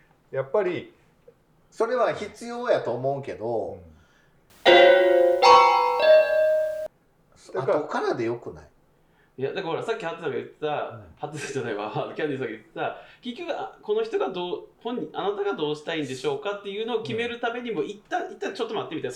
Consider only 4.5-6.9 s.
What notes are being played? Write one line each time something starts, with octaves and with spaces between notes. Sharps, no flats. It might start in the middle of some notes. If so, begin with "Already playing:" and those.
F4 F#4 C5 C#5 F5 G5
B4 G5 G#5 A#5 B5 C#6
D5 D#5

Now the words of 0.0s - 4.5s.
やっぱり、それは必要やと思うけうど、ん。